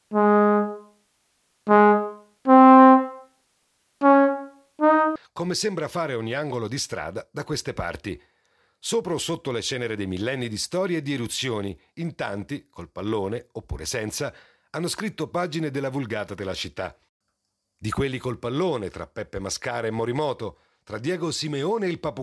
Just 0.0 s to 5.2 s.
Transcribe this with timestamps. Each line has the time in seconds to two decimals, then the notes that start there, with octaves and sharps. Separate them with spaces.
0.14 G#3
1.69 G#3
2.48 C4
4.03 C#4
4.81 D#4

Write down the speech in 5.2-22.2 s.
come sembra fare ogni angolo di strada da queste parti– Sopra o sotto le cenere dei millenni di storie e di eruzioni, in tanti, col pallone oppure senza, hanno scritto pagine della vulgata della città. Di quelli col pallone, tra Peppe Mascara e Morimoto, tra Diego Simeone e il Papu